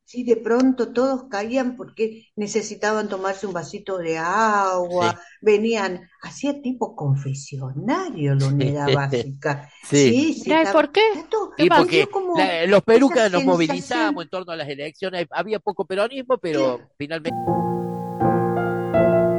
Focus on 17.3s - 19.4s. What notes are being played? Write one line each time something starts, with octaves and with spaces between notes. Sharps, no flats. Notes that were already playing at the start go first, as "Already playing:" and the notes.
Already playing: A#2 F3 G5
A#2 F3 G#5
A#2 F3 G5
F5
A#2 F3 E5
E5